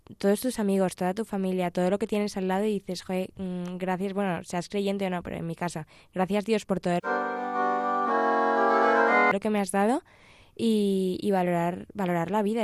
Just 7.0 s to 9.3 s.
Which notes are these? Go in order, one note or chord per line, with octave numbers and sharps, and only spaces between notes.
G3 B3 D4 A#4 C5
A#4 C5
G4
F#4
G4
A#3 C#4 E4 F#4
G4
G4 A4
A4 B4
A#4 C5
G#3 B3 D4 D#5 F5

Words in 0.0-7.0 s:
todos tus amigos, toda tu familia, todo lo que tienes al lado y dices, joder, mm, gracias, bueno, seas creyente o no, pero en mi casa, gracias Dios por todo